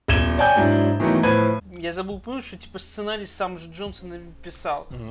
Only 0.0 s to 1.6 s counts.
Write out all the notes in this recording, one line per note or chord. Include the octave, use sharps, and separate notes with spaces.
D#1 E2 G#6 E7 G7
C#5 D5 G5 G#5 G6
G#2 F#3 D4 E4
D#3 E3 F#3 A3 B3
A2 F3 B4 G#6 D#7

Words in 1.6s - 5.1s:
я забыл упомянуть, что типа сценарий сам же Джонсон написал.